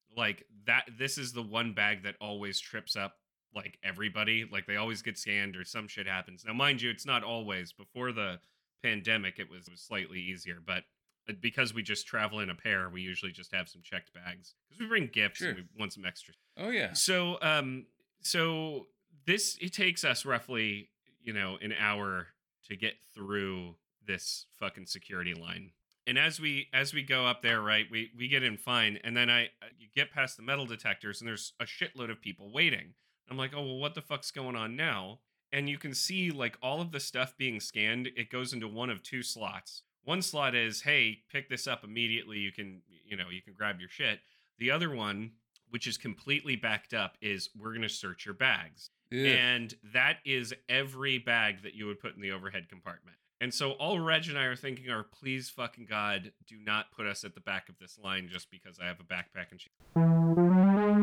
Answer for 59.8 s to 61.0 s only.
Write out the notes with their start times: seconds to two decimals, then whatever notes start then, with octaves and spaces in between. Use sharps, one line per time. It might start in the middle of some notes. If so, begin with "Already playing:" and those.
59.96 E3
60.37 F3
60.50 F#3
60.63 G3
60.77 G#3